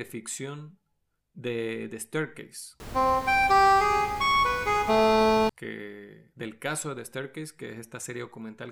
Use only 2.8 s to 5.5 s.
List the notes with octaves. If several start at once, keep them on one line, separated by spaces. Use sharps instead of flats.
C4
G5
G4
G#4
C#6
B4
G#4
A3